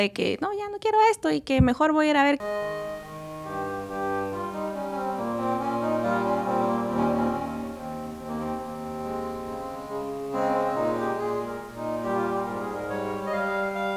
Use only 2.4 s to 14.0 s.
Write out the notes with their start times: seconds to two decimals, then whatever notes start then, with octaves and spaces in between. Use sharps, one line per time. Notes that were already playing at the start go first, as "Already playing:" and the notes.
Already playing: G#3 D#5
2.61 D#3
3.03 D#3
3.45 G2 G4
3.88 G2 G4
4.31 G3 F4
4.53 D#4
4.74 G3 C#4
4.91 C#4
4.96 C4
5.18 A#2 A#3
5.38 C4
5.60 A#2 C#4
5.82 D#4
6.03 G3 F4
6.25 C#4
6.46 A#2 C4
6.67 A#3
6.89 D#2 C4
6.97 C#4
7.05 C4
7.12 C#4
7.19 C4
7.32 D#2 C#4
7.75 D#2 C4
8.18 D#2 C4
8.28 A#3
8.39 C4
8.60 D#2
9.04 G#3
9.46 C#3
9.89 C#3
10.33 G#3 C4
10.54 C4
10.75 A#2 D#4
10.97 G4
11.18 A#2 G#4
11.47 A#4
11.61 A#2
11.76 D#4
12.04 G3 G4
12.15 F4
12.24 G4
12.47 G#2 A#4
12.61 G#4
12.74 A#4
12.90 G3 C#5
13.26 D#5
13.32 G3 F5
13.75 F5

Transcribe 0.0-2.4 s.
de que no, ya no quiero esto y que mejor voy a ir a ver